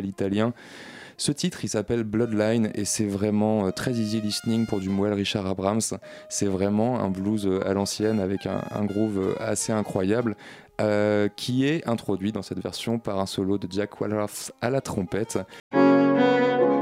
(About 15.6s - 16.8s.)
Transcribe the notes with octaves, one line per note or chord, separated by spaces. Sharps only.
C#3 F#3 A#3 C#4
B3
G#3 C#4 F4 B4